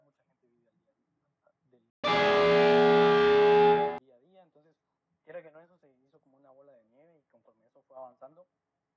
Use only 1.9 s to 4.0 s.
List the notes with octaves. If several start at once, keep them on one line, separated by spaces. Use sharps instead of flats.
G#4 D5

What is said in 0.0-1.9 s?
mucha gente vive del